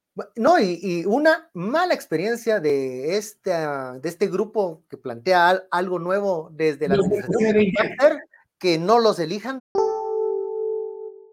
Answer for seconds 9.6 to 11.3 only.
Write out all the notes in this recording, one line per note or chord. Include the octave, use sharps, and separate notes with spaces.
G4 A4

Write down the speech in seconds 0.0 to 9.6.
No, y, una mala experiencia de este, de este grupo que plantea algo nuevo desde la que no los elijan